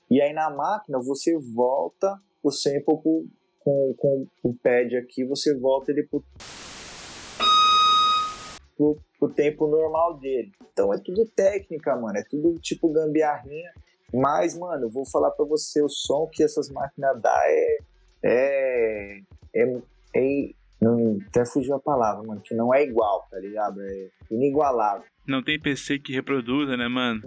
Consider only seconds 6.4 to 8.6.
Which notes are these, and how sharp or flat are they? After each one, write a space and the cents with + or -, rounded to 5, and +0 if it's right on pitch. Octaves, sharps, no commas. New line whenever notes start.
D#6 +15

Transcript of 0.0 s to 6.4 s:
E aí na máquina você volta o sample pro, com, com o pad aqui, você volta ele pro,